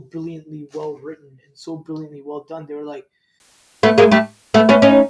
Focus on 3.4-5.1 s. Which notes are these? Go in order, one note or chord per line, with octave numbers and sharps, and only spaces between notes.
A3 B3
G#3 A#3
G3 A3
A3 B3
B3 C#4
C#4 D#4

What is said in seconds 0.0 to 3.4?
brilliantly well written and so brilliantly well done. They were like,